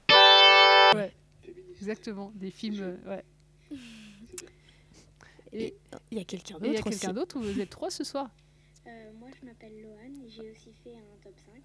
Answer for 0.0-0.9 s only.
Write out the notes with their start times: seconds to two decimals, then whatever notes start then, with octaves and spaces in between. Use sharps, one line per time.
0.10 G4 A4 B4 D5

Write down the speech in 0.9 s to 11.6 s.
Ouais. Exactement, des films. euh, ouais. Et il y a quelqu'un Et il y a d'autre quelqu'un d'autre ou vous êtes trois ce soir Euh, moi, je m'appelle Loane et j'ai aussi fait un top 5.